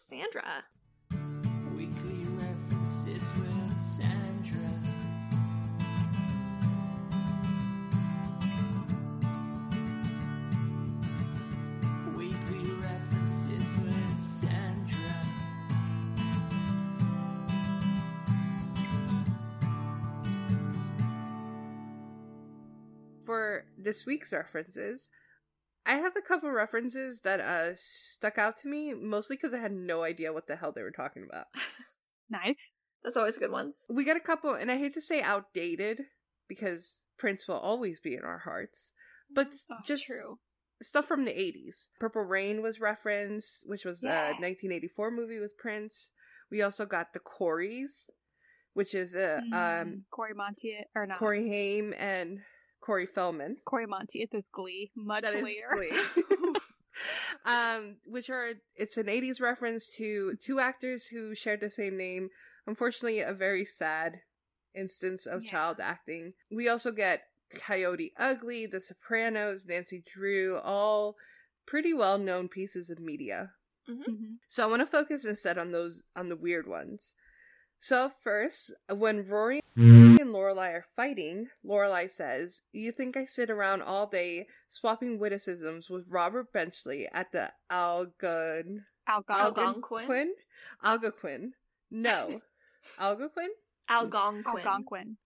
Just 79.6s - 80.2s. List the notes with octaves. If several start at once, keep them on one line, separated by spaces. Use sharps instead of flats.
A#2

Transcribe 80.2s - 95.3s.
and Lorelai are fighting, Lorelai says, "You think I sit around all day swapping witticisms with Robert Benchley at the Algon Algonquin. Algonquin? Algonquin? No, Algonquin? Algonquin. Algonquin.